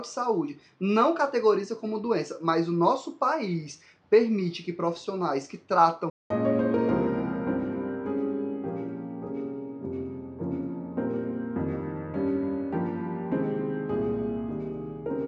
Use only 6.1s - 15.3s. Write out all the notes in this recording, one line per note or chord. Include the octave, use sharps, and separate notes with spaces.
A#2 G#3 C#4 D#5
C#5
C5
A#4
C#2 C3 F3 C4 A#4
G2 G3 C4
G#2 G3 C#4 G#4
A#2 F3 A#3 C#4 G4
C3 G3 A#3 C#4 G#4
F2 C3 G3
F2 C#3 F3 A#3 C#4
A#2 G3 C4 A#4
F2 D#3 G3
G2 G3 C#4
G2 F3 A#3 G4
C3 D#3 G#3 C4
C2 A#2 G3 G#4
C3 D#3 G3
C#3 G3 C4 A#4